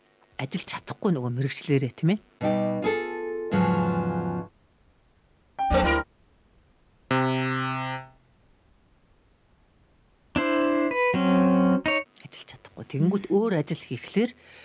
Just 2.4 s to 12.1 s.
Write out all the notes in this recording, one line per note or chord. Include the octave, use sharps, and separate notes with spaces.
B2 G3 D#4 G4
F4 G#4 A4
E2 G#2 C#3 F3 F#3
G5
D#2 F#3 A3 C4 D4
D2 G2 E4 A#4
C3
D4 E4 C5
B4
F#3 C4 C#4
D#4 C#5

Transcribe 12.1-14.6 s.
Ажиллаж чадахгүй. Тэгэнгүүт өөр ажил хийхлээр